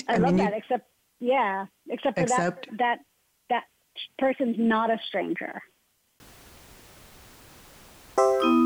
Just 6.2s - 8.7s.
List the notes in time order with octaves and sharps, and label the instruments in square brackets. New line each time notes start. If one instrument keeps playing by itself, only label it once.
[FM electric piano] G4 C5 E5
[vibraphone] B3 E4 D#6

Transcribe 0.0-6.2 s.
I, I love mean, that. You, except, yeah, except for except, that that that person's not a stranger.